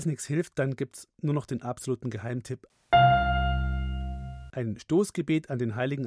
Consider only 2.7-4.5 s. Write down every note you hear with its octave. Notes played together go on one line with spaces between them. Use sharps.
C2 F5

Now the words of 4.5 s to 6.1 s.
Ein Stoßgebet an den heiligen